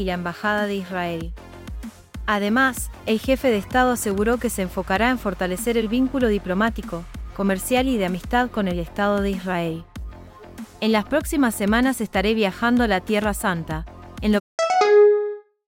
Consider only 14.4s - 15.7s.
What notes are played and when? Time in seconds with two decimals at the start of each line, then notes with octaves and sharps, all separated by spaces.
14.59 E5
14.70 F#5
14.81 G#4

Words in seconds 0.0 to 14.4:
la Embajada de Israel. Además, el jefe de Estado aseguró que se enfocará en fortalecer el vínculo diplomático, comercial y de amistad con el Estado de Israel. En las próximas semanas estaré viajando a la Tierra Santa, en lo